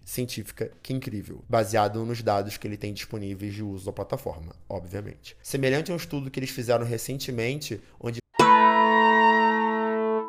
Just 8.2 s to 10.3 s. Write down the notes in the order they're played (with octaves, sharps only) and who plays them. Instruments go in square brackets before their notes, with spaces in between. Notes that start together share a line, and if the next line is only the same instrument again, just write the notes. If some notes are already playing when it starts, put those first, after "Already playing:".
[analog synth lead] A3 [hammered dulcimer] E4 [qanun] B4 [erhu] A#5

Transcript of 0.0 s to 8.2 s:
científica que incrível, baseado nos dados que ele tem disponíveis de uso da plataforma, obviamente. Semelhante a um estudo que eles fizeram recentemente, onde